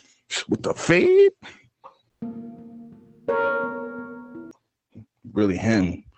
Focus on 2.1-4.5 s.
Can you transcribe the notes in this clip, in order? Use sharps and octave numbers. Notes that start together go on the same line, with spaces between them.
A#3
A#3
A#3
B3 A#4 C#5
B3
B3
E4